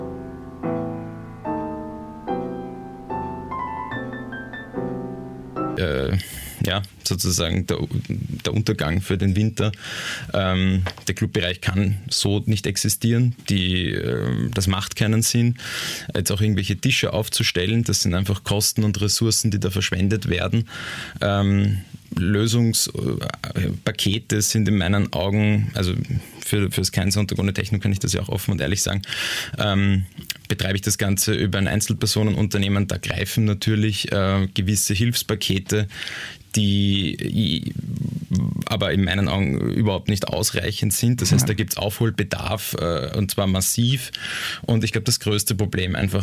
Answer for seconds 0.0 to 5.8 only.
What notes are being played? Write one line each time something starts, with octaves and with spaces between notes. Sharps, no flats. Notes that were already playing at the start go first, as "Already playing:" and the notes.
Already playing: E2 C3 F#3 B3
A2 E3 B3 E4
D#2 D#3 A3 D#4 A5
C3 F#3 B3 E4 G5
E2 C3 F#3 C4 A5
C6
B5
A5
B5
B2 A3 C4 A6
A6
G6
A6
C2 C3 F#3 B3
C3 D#3 F#3 C4 E6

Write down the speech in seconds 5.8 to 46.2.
äh, ja, sozusagen der, der, Untergang für den Winter. Ähm, der Clubbereich kann so nicht existieren. Die, äh, das macht keinen Sinn. Jetzt auch irgendwelche Tische aufzustellen, das sind einfach Kosten und Ressourcen, die da verschwendet werden. Ähm, Lösungspakete sind in meinen Augen, also für, für das Kein Sonntag ohne Technik kann ich das ja auch offen und ehrlich sagen, ähm, betreibe ich das Ganze über ein Einzelpersonenunternehmen. Da greifen natürlich äh, gewisse Hilfspakete, die aber in meinen Augen überhaupt nicht ausreichend sind. Das heißt, da gibt es Aufholbedarf äh, und zwar massiv. Und ich glaube, das größte Problem einfach